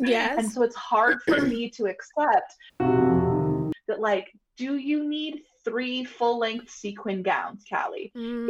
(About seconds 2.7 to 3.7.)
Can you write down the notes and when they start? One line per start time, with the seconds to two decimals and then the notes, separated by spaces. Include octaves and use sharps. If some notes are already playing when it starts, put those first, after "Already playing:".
2.80 C3 F#4
2.97 F2
3.14 C3
3.31 D#3
3.49 D#3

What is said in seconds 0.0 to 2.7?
Yes. And so it's hard for me to accept